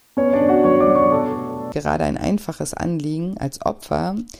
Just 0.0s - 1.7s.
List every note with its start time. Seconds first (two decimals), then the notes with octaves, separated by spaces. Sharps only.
0.17 B3 C#4 C#5
0.33 D4 D5
0.41 D3
0.49 F#4 F#5
0.64 F#3 C#5 C#6
0.80 D5 D6
0.87 F#3
0.95 C#5 C#6
1.11 B2 A4 A5
1.35 A3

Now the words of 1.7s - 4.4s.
gerade ein einfaches Anliegen, als Opfer